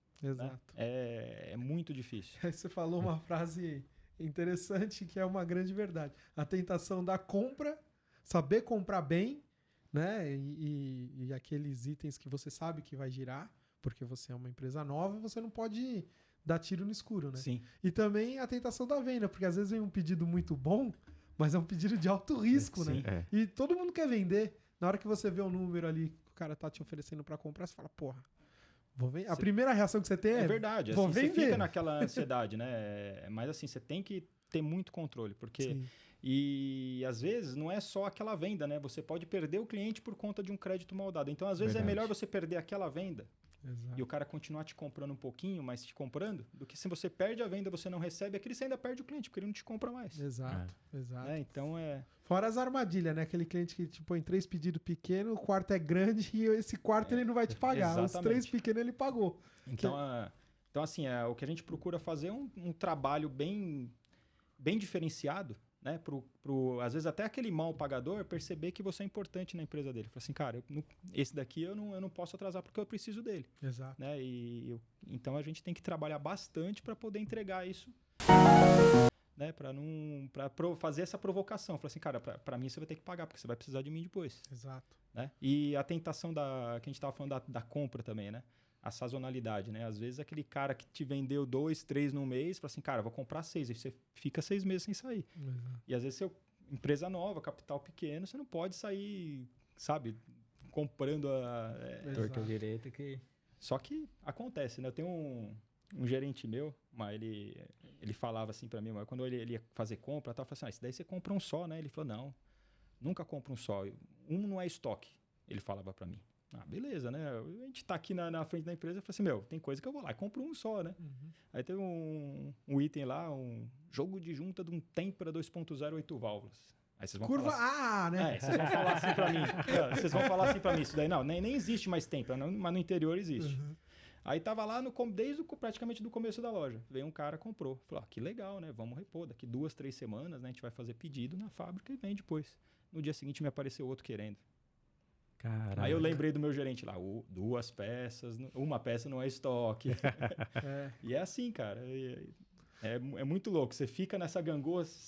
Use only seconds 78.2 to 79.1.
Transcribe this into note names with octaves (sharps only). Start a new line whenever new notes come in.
D#3 F#3 A#3 F#5 A#5
F5 G#5
F#5
C#5 F5
A#4
B2